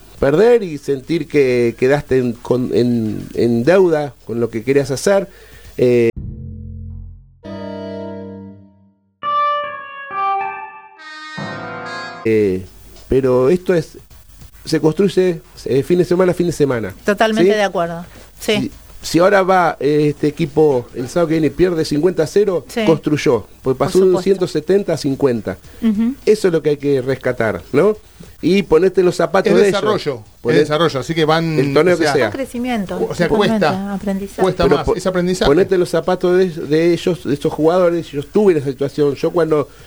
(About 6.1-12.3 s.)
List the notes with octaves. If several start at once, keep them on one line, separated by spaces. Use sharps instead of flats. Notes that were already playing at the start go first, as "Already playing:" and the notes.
F1
G2 E4 A#4 D5 D#5
D5
C#5
G4
A5
D#4
A1 F3 B3
G#4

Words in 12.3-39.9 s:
pero esto es se construye fin de semana a fin de semana. Totalmente de acuerdo. Sí si ahora va eh, este equipo el sábado que viene y pierde 50 a 0, construyó, pues pasó de 170 a 50. Eso es lo que hay que rescatar, ¿no? Y ponerte los zapatos de desarrollo, es desarrollo, así que van el torneo que sea. crecimiento, o sea, cuesta, cuesta más, es aprendizaje. Ponete los zapatos de, ellos, de esos jugadores, yo estuve en esa situación, yo cuando